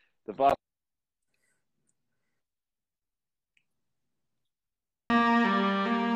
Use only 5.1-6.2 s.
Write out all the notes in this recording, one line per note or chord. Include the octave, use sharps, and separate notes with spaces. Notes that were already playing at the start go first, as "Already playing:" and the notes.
Already playing: A#3
G3
A#3